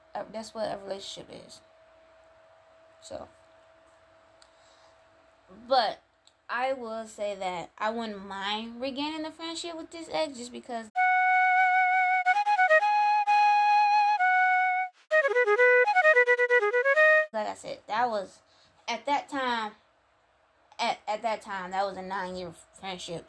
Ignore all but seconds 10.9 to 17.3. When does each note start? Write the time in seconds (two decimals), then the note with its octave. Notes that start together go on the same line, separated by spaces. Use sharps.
10.96 F#5
12.25 F#5
12.35 G#5
12.46 G#5
12.57 F#5
12.69 D#5
12.81 G#5
13.26 G#5
14.19 F#5
15.11 D#5
15.23 C#5
15.29 G#4
15.34 B4
15.46 G#4
15.57 B4
15.86 G#5
15.94 F#5
16.03 D#5
16.15 B4
16.26 B4
16.38 B4
16.49 B4
16.61 G#4
16.72 B4
16.84 C#5
16.95 D#5